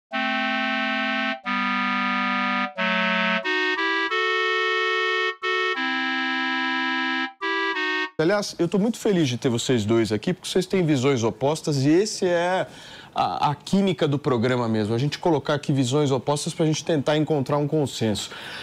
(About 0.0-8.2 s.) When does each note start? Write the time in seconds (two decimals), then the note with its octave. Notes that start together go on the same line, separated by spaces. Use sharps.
0.12 A3 C4
1.45 G3 B3
2.77 F#3 A3
3.44 D#4 F#4
3.76 E4 G4
4.10 F#4 A4
5.42 F#4 A4
5.75 C4 E4
7.41 E4 G4
7.74 D#4 F#4